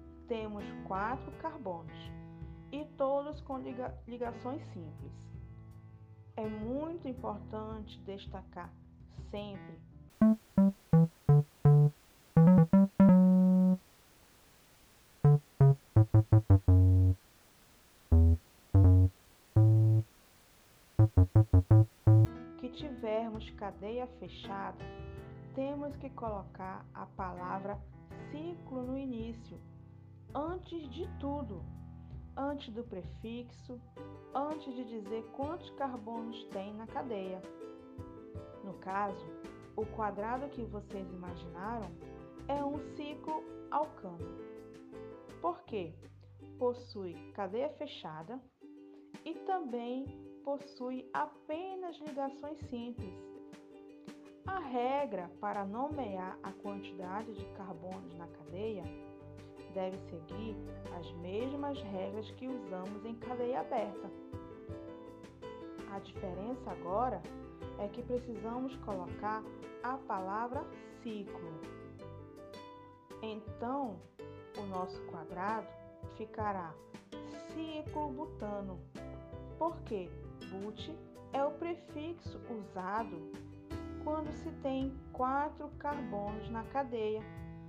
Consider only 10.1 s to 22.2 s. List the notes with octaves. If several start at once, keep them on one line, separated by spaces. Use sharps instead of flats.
A3
G3
E3
D3
D3
E3
F#3
E3
G3
G3
F#3
D3
C#3
A2
A2
A2
G2
F#2
E2
G2
F#2
A2
A2
F#2
A2
F#2
A2
A2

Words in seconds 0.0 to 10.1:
temos quatro carbonos e todos com liga ligações simples. É muito importante destacar sempre